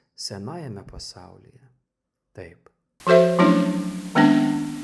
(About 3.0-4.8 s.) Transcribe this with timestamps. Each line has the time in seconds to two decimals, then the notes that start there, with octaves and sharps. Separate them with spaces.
3.07 F3 F#4 A4 C5 E5
3.38 F3 F#3 A3 C#4 D4 E4
4.15 D#3 G#3 A#3 B3 C#4 D4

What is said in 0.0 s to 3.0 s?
senajame pasaulyje? Taip.